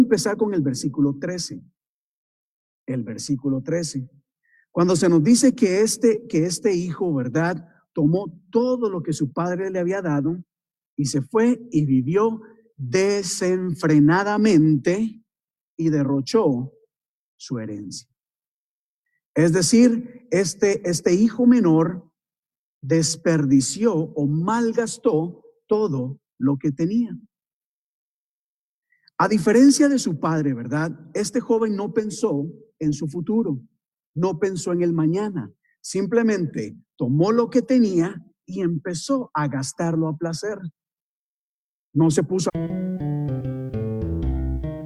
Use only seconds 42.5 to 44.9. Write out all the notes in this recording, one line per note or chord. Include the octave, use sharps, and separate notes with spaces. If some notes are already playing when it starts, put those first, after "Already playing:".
E3
F#3
D3
C3
C3
A2
E2
C2
D#3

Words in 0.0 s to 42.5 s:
empezar con el versículo 13. El versículo 13. Cuando se nos dice que este, que este hijo, ¿verdad? Tomó todo lo que su padre le había dado y se fue y vivió desenfrenadamente y derrochó su herencia. Es decir, este, este hijo menor desperdició o malgastó todo lo que tenía. A diferencia de su padre, ¿verdad? Este joven no pensó en su futuro, no pensó en el mañana, simplemente tomó lo que tenía y empezó a gastarlo a placer. No se puso